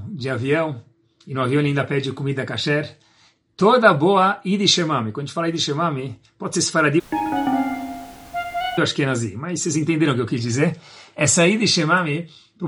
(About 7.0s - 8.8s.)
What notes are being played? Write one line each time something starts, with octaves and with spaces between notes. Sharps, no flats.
D#4 G#5
D#4
C#4 F#5
C4
C#4 F5
F5
F5
F#5